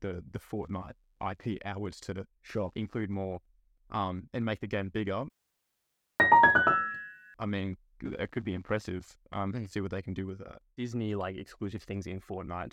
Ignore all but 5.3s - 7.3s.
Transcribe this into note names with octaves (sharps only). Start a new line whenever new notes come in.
A#6
A#5
G#6
F#6
E6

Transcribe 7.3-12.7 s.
I mean, it could be impressive. Um, Mm. see what they can do with that. Disney like exclusive things in Fortnite.